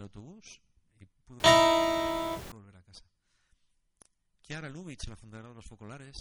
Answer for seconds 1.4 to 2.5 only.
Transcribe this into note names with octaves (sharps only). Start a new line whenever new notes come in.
D#4 E4 A#5